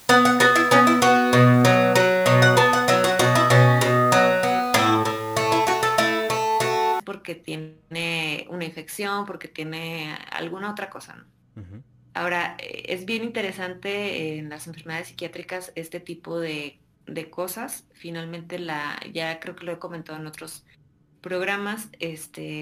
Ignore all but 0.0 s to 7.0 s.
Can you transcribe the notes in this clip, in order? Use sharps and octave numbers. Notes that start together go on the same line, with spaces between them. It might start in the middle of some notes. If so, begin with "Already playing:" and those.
B3 F#5
F#5
B3 F#4
E4
B3 C#4
E4
B3 F#4
B2
F#3
F#3
B2 C#5
F#5
B3 A5
F#5
F#3 E4
F#4
B2 F#4
E4
B2 C#4
B2
F#3
B3
A2 E4
A2
A3
E4
A3 F#4
A4
A3 E4
A3
A3 F#4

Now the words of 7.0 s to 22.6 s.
porque tiene una infección, porque tiene alguna otra cosa. Ahora, eh, es bien interesante en las enfermedades psiquiátricas este tipo de, de, cosas. Finalmente, la, ya creo que lo he comentado en otros programas, este,